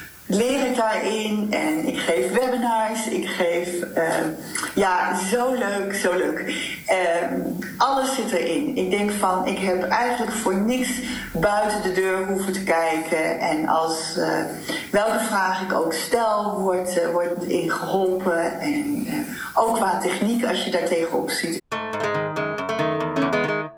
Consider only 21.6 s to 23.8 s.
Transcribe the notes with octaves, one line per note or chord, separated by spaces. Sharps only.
G#2 A3
G#2
A3
G#3
D#3
F#2 G#3
F#2
A3
D#3
E2
A3 C#4
E2
G#3 B3
D#3 G#3